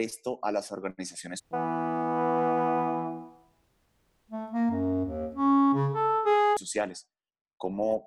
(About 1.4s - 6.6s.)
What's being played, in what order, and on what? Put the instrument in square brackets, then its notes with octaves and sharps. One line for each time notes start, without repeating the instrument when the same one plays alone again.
[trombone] E3 [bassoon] B3
[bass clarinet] A3
A#3
F#2
D#2
C#4
C#3
A4
G#4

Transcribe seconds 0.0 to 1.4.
esto a las organizaciones